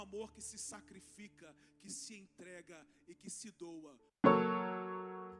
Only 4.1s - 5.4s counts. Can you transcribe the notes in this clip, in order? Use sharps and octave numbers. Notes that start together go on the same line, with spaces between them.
F#3 A#3 A4 C#5